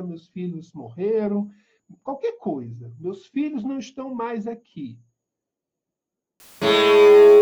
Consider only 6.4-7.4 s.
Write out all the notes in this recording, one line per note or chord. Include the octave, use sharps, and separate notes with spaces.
A2 G#3